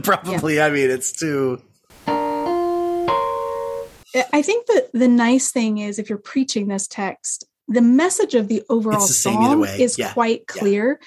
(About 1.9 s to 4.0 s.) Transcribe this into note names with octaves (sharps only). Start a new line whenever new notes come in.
D4 A#4
F4
A#4 C#5 A#5 C6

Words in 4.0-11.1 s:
I think that the nice thing is if you're preaching this text, the message of the overall the psalm is yeah. quite clear.